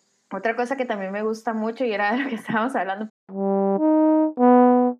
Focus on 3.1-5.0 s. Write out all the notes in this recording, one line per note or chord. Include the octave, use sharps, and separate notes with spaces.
G3
D#4
B3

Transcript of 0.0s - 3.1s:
otra cosa que también me gusta mucho y era de lo que estábamos hablando un